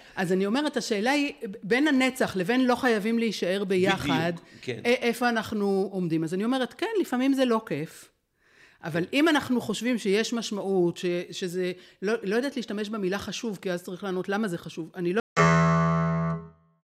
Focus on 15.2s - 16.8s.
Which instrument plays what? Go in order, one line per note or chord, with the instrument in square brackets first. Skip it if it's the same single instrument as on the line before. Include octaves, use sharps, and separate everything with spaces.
[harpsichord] E2 E3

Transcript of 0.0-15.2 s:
אז אני אומרת, השאלה היא, בין הנצח לבין לא חייבים להישאר ביחד, בדיוק, כן. איפה אנחנו עומדים. אז אני אומרת, כן, לפעמים זה לא כיף. אבל אם אנחנו חושבים שיש משמעות, ש, שזה, לא, לא יודעת להשתמש במילה חשוב, כי אז צריך לענות למה זה חשוב, אני לא